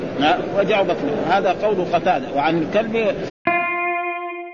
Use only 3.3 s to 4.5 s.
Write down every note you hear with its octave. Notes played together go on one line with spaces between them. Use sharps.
F4